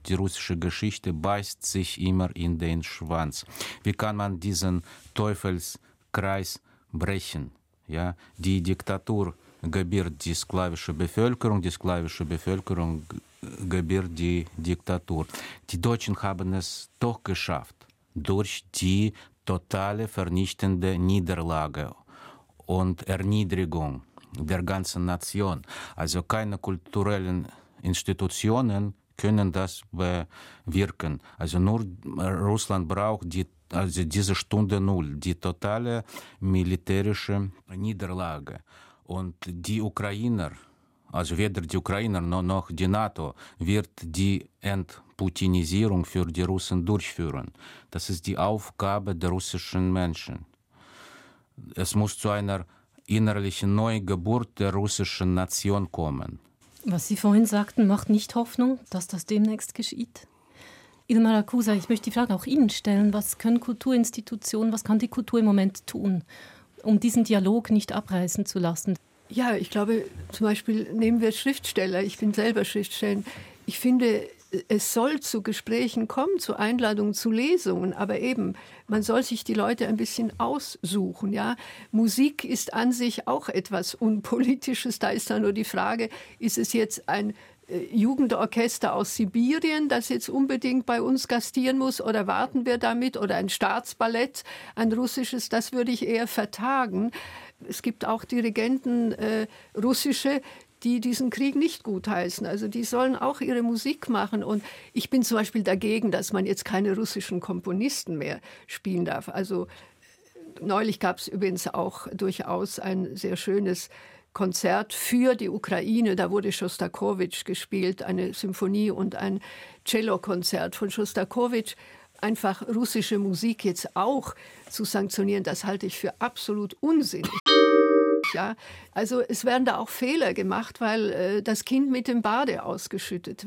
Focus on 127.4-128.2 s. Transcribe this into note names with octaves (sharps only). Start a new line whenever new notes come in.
D4 D#4 G4 A#4 C#5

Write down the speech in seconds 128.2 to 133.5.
Ja? Also es werden da auch Fehler gemacht, weil äh, das Kind mit dem Bade ausgeschüttet